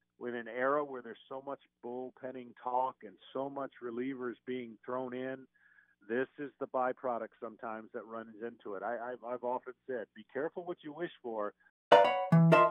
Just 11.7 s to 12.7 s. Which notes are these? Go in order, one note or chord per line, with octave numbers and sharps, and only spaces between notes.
B4 D5 F5 A#5
C#5 F#5 B5
E3
F4 A#4 D#5 E5 A5 C6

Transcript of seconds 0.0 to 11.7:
with an era where there's so much bullpenning talk and so much relievers being thrown in, this is the byproduct sometimes that runs into it. I, I've, I've often said, be careful what you wish for.